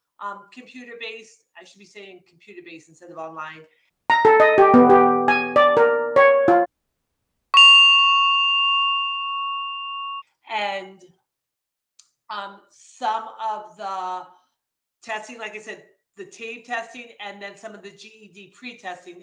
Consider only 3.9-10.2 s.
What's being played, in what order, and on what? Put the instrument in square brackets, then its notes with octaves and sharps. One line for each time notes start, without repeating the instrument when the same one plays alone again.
[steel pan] A#5
A4
D#5
G4
B3
G4
G#5
D5
A#4
C#5
F4
[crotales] C#6 F7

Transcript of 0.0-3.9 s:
um, computer based. I should be saying computer based instead of online.